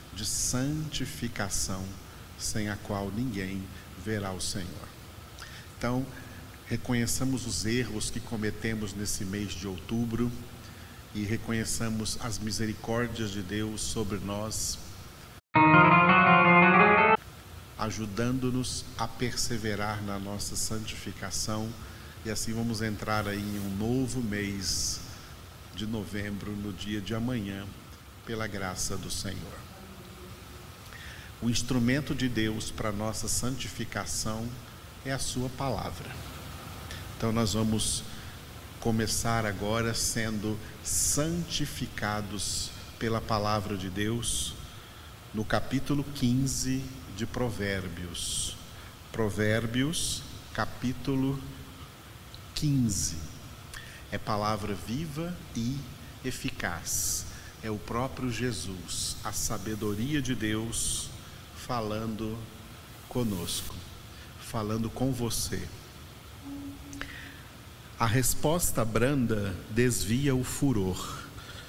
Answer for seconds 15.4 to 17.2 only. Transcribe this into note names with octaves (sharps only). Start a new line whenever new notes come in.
D#3 D#4
F3 F4
E4
F3 F4
F#3 F#4
F3 F4
F3 F4
F#3 F#4
G4
G#3 G#4
A3 A4